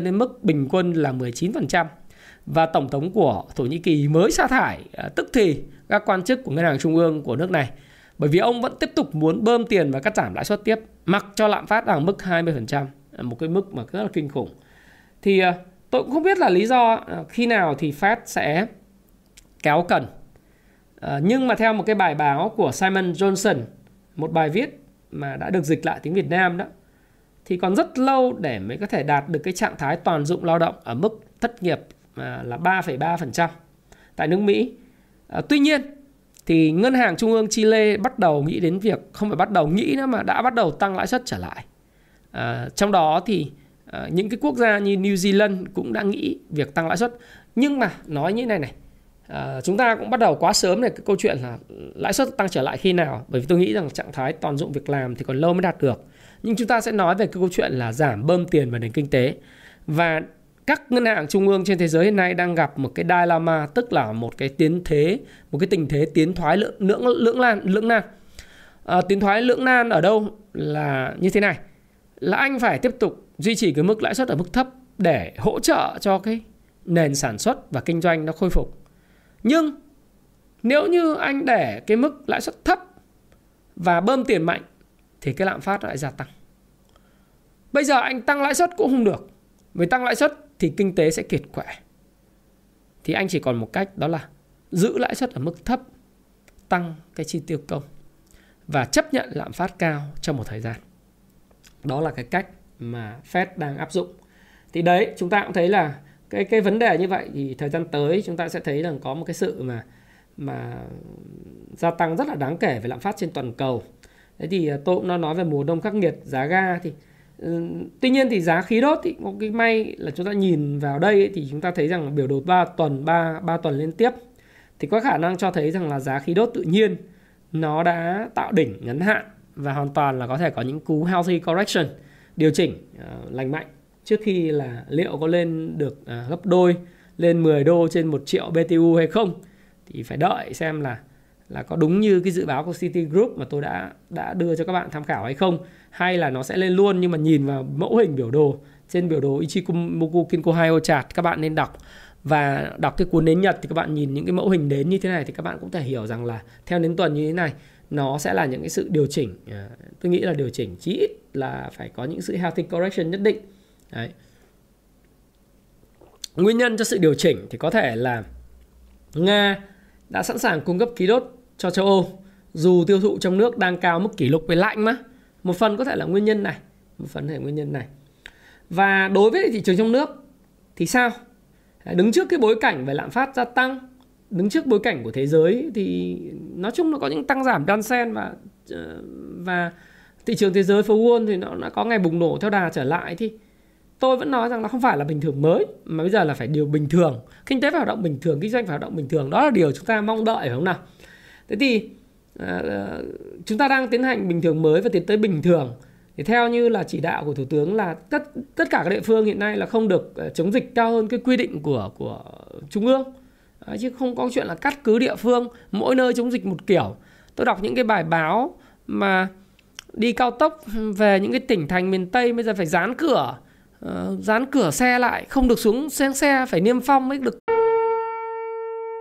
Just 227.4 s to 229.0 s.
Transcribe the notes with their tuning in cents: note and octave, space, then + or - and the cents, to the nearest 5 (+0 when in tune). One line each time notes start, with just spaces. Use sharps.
A4 +45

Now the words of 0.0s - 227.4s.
đến mức bình quân là 19%. Và Tổng thống của Thổ Nhĩ Kỳ mới sa thải à, tức thì các quan chức của Ngân hàng Trung ương của nước này. Bởi vì ông vẫn tiếp tục muốn bơm tiền và cắt giảm lãi suất tiếp, mặc cho lạm phát ở mức 20%. À, một cái mức mà rất là kinh khủng. Thì tôi cũng không biết là lý do khi nào thì Fed sẽ kéo cần. Ờ, nhưng mà theo một cái bài báo của Simon Johnson, một bài viết mà đã được dịch lại tiếng Việt Nam đó thì còn rất lâu để mới có thể đạt được cái trạng thái toàn dụng lao động ở mức thất nghiệp à, là 3,3% tại nước Mỹ. À, tuy nhiên thì ngân hàng trung ương Chile bắt đầu nghĩ đến việc không phải bắt đầu nghĩ nữa mà đã bắt đầu tăng lãi suất trở lại. À, trong đó thì à, những cái quốc gia như New Zealand cũng đã nghĩ việc tăng lãi suất. Nhưng mà nói như này này, À, chúng ta cũng bắt đầu quá sớm để cái câu chuyện là lãi suất tăng trở lại khi nào? Bởi vì tôi nghĩ rằng trạng thái toàn dụng việc làm thì còn lâu mới đạt được. Nhưng chúng ta sẽ nói về cái câu chuyện là giảm bơm tiền vào nền kinh tế. Và các ngân hàng trung ương trên thế giới hiện nay đang gặp một cái dilemma tức là một cái tiến thế một cái tình thế tiến thoái lưỡng lưỡng lưỡng nan lưỡng nan. À, tiến thoái lưỡng nan ở đâu là như thế này. Là anh phải tiếp tục duy trì cái mức lãi suất ở mức thấp để hỗ trợ cho cái nền sản xuất và kinh doanh nó khôi phục nhưng nếu như anh để cái mức lãi suất thấp và bơm tiền mạnh thì cái lạm phát lại gia tăng. Bây giờ anh tăng lãi suất cũng không được. Vì tăng lãi suất thì kinh tế sẽ kiệt quệ. Thì anh chỉ còn một cách đó là giữ lãi suất ở mức thấp, tăng cái chi tiêu công và chấp nhận lạm phát cao trong một thời gian. Đó là cái cách mà Fed đang áp dụng. Thì đấy, chúng ta cũng thấy là cái cái vấn đề như vậy thì thời gian tới chúng ta sẽ thấy rằng có một cái sự mà mà gia tăng rất là đáng kể về lạm phát trên toàn cầu. Thế thì à, tôi cũng nói về mùa đông khắc nghiệt giá ga thì ừ, tuy nhiên thì giá khí đốt thì một cái may là chúng ta nhìn vào đây ấy, thì chúng ta thấy rằng biểu đồ 3 tuần 3 3 tuần liên tiếp thì có khả năng cho thấy rằng là giá khí đốt tự nhiên nó đã tạo đỉnh ngắn hạn và hoàn toàn là có thể có những cú healthy correction điều chỉnh uh, lành mạnh trước khi là liệu có lên được à, gấp đôi lên 10 đô trên 1 triệu BTU hay không thì phải đợi xem là là có đúng như cái dự báo của City Group mà tôi đã đã đưa cho các bạn tham khảo hay không. Hay là nó sẽ lên luôn nhưng mà nhìn vào mẫu hình biểu đồ trên biểu đồ Ichimoku Kinko Hyo chart các bạn nên đọc. Và đọc cái cuốn nến Nhật thì các bạn nhìn những cái mẫu hình nến như thế này thì các bạn cũng thể hiểu rằng là theo nến tuần như thế này nó sẽ là những cái sự điều chỉnh à, tôi nghĩ là điều chỉnh chỉ ít là phải có những sự healthy correction nhất định. Đấy. Nguyên nhân cho sự điều chỉnh thì có thể là Nga đã sẵn sàng cung cấp khí đốt cho châu Âu dù tiêu thụ trong nước đang cao mức kỷ lục về lạnh mà. Một phần có thể là nguyên nhân này, một phần là nguyên nhân này. Và đối với thị trường trong nước thì sao? Đứng trước cái bối cảnh về lạm phát gia tăng, đứng trước bối cảnh của thế giới thì nói chung nó có những tăng giảm đan xen và ờ, và thị trường thế giới phố Wall thì nó đã có ngày bùng nổ theo đà trở lại thì tôi vẫn nói rằng nó không phải là bình thường mới mà bây giờ là phải điều bình thường. Kinh tế phải hoạt động bình thường kinh doanh phải hoạt động bình thường. Đó là điều chúng ta mong đợi phải không nào? Thế thì à, à chúng ta đang tiến hành bình thường mới và tiến tới bình thường. Thì theo như là chỉ đạo của thủ tướng là tất tất cả các địa phương hiện nay là không được à, chống dịch cao hơn cái quy định của của trung ương. À, chứ không có chuyện là cắt cứ địa phương mỗi nơi chống dịch một kiểu. Tôi đọc những cái bài báo mà đi cao tốc về những cái tỉnh thành miền tây bây giờ phải dán cửa uh, dán cửa xe lại không được xuống xe xe phải niêm phong mới được